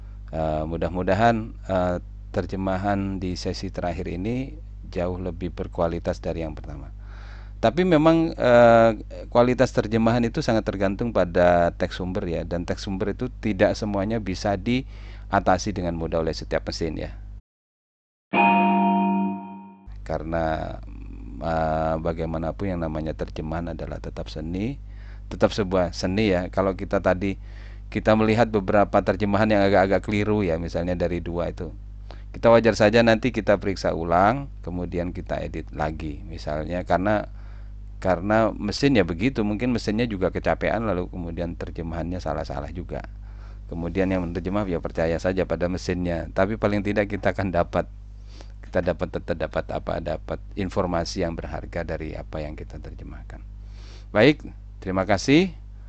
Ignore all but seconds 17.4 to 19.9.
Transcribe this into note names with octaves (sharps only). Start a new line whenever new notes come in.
G2 E4 F4 B4 G#5 A#5